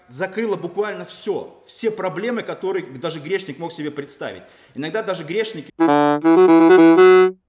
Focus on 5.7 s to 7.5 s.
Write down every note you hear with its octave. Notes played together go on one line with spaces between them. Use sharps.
E3
D3
E3
F#3
E3
E3
F#3
E3
F#3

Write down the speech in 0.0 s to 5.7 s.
закрыло буквально все. Все проблемы, которые даже грешник мог себе представить. Иногда даже грешники